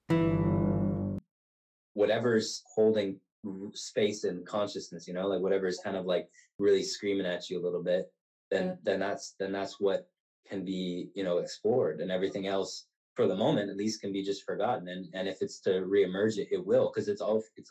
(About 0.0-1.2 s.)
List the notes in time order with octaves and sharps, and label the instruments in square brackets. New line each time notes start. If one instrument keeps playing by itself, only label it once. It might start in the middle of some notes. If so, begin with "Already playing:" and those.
[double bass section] G1 [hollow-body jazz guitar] E3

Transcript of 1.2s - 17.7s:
whatever's holding space and consciousness you know like whatever is kind of like really screaming at you a little bit then yeah. then that's then that's what can be you know explored and everything else for the moment at least can be just forgotten and and if it's to reemerge it it will because it's all it's